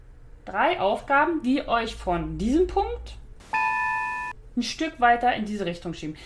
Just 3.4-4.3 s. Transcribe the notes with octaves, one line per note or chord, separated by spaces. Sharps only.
A5 B5 A6 D#7 E7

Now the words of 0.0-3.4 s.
Drei Aufgaben, die euch von diesem Punkt